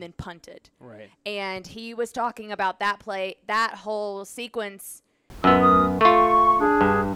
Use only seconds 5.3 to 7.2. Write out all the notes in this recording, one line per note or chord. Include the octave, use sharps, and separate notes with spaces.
C#2 F#2 B3 F4 E6
D2 A#4 D#6
A3 F4 C#6
D4 G#4
G2